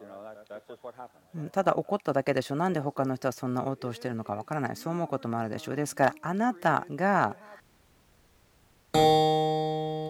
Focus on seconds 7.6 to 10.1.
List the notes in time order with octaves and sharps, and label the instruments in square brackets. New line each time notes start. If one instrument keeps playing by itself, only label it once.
[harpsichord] D#3